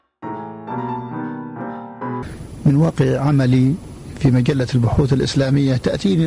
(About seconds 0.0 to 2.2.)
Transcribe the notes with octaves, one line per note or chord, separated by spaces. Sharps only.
A2 E3 G#3 A#5
B2 G3 A#3 A5
A#5
A5
D#3 G3 B3
A#2 G3 C4
B2 G#3 C4 B5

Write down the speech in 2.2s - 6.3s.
من واقع عملي في مجلة البحوث الإسلامية. تأتيني